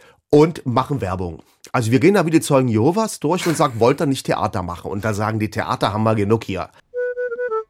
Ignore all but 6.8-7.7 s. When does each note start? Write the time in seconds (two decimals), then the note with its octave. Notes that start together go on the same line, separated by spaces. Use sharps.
6.95 B4
7.16 B4
7.30 A#4
7.37 B4
7.50 A4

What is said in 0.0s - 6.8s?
und machen Werbung. Also wir gehen da wie die Zeugen Jehovas durch und sagen, wollt ihr nicht Theater machen? Und da sagen die, Theater haben wir genug hier.